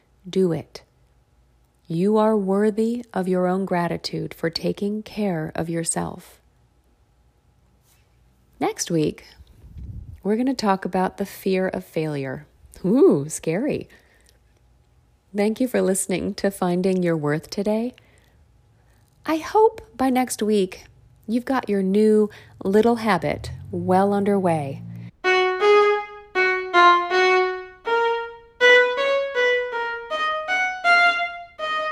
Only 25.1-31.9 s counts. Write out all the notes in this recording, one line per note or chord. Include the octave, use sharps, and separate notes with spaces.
F#4
G#4
F#4
F4
F#4
A#4
B4
C#5
B4
A#4
D#5
F#5
F5
D#5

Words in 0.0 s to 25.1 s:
do it. You are worthy of your own gratitude for taking care of yourself. Next week, we're going to talk about the fear of failure. Ooh, scary. Thank you for listening to Finding Your Worth today. I hope by next week you've got your new little habit well underway